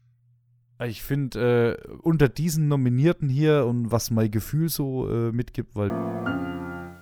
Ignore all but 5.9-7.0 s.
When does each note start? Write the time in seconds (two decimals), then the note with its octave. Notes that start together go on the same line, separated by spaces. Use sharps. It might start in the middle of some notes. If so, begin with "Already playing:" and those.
Already playing: A1 A2 F3 A#3 C#4
6.26 F2 C#3 F3 F6